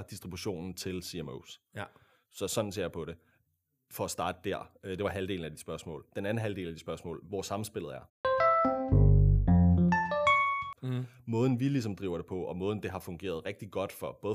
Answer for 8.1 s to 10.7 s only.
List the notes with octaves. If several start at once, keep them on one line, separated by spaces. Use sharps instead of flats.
C5
E5
C4
G1
F2
F3
A5
D5
C#6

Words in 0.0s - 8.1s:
distributionen til CMOs. Ja. Så sådan ser jeg på det for at starte der. Øh, det var halvdelen af de spørgsmål. Den anden halvdel af de spørgsmål, hvor samspillet er.